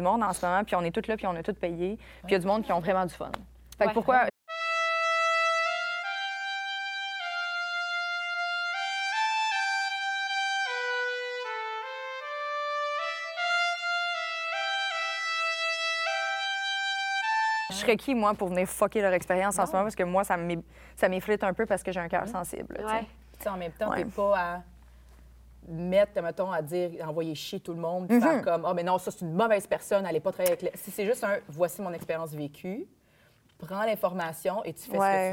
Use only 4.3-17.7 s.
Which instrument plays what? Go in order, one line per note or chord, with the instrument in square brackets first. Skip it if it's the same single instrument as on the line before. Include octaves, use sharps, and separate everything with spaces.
[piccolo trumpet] E5
F5
G5
F5
F5
G5
A5
G5
G5
G5
B4
A4
C5
D5
E5
F5
F5
E5
G5
E5
G5
A5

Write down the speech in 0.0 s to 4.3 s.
monde en ce moment, puis on est tous là, puis on a tous payé, puis il y a du monde qui ont vraiment du fun. Fait que Ouais, pourquoi vraiment.